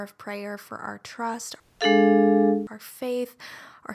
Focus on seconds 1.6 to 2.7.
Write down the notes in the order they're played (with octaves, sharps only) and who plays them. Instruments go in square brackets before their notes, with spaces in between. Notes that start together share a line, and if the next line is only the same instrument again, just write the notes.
[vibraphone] G#3 D4 G#4 A4 F5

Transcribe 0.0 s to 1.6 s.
of prayer for our trust,